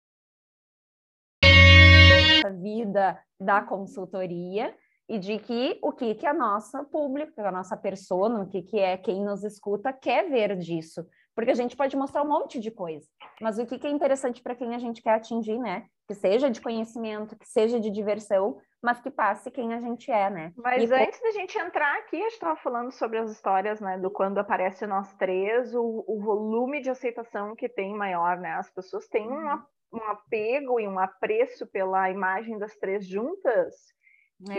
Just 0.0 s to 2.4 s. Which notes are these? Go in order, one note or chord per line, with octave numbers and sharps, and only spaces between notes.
F2 D#4 C#5 C#6